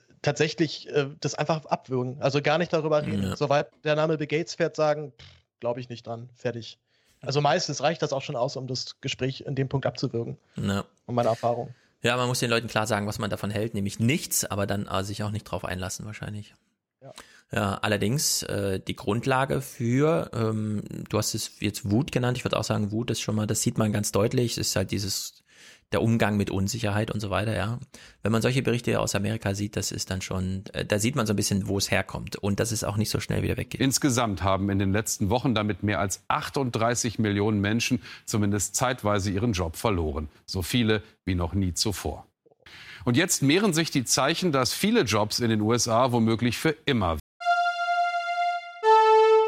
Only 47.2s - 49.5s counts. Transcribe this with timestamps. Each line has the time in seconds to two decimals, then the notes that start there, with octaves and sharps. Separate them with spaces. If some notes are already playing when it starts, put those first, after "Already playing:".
47.40 F5
48.82 A4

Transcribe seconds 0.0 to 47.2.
tatsächlich äh, das einfach abwürgen. Also gar nicht darüber reden. Ja. Soweit der Name Bill Gates fährt, sagen, glaube ich nicht dran. Fertig. Also meistens reicht das auch schon aus, um das Gespräch in dem Punkt abzuwürgen. Ja. Und meine Erfahrung. Ja, man muss den Leuten klar sagen, was man davon hält, nämlich nichts, aber dann äh, sich auch nicht drauf einlassen wahrscheinlich. Ja. ja, allerdings äh, die Grundlage für, ähm, du hast es jetzt Wut genannt, ich würde auch sagen, Wut ist schon mal, das sieht man ganz deutlich, ist halt dieses der Umgang mit Unsicherheit und so weiter, ja. Wenn man solche Berichte aus Amerika sieht, das ist dann schon, äh, da sieht man so ein bisschen, wo es herkommt und dass es auch nicht so schnell wieder weggeht. Insgesamt haben in den letzten Wochen damit mehr als 38 Millionen Menschen zumindest zeitweise ihren Job verloren. So viele wie noch nie zuvor. Und jetzt mehren sich die Zeichen, dass viele Jobs in den USA womöglich für immer